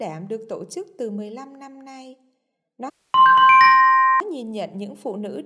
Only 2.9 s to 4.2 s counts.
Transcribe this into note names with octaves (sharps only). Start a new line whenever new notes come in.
C6
G6
C6
D7
A#6